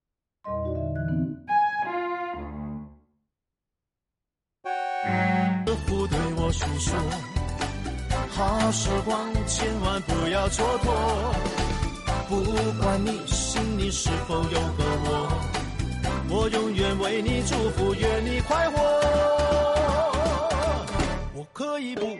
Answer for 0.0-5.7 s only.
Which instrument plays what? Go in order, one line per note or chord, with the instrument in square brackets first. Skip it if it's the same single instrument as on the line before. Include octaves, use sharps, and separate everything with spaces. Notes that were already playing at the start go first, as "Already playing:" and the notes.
[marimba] E2 A#2 G3 D#5 C6
D#4 F#4 D5
D3 E5
E3 F#6
E3 B3 C4 D#4
[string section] G#5
F4
D2
[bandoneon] F#4 C#5 G5
[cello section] G#2 F#3